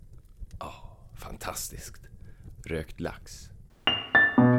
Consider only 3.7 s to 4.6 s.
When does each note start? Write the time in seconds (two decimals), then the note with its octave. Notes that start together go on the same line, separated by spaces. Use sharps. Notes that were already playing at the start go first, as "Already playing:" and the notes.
3.87 F7
4.15 A6
4.38 B2